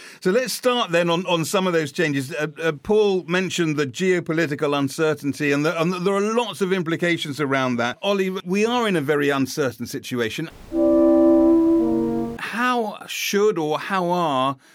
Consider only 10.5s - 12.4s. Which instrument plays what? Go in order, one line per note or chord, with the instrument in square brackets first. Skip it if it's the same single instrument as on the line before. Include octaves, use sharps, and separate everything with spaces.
[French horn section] C4 D5 [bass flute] E4
[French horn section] C#3 A#3